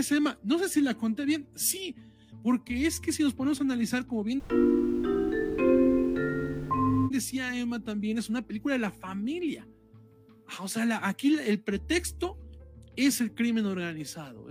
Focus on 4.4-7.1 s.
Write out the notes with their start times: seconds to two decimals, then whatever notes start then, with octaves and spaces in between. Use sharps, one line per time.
4.50 B3 D4 E4 F4 A#4
5.04 F#3 D#4 E4 G4
5.32 A4
5.58 C4 C#4 F4 G4 C5
6.16 D3 C#4 A4 F6 A#6
6.71 G#2 C4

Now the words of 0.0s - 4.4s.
dice Emma, no sé si la conté bien, sí, Porque es que si nos ponemos a analizar, como bien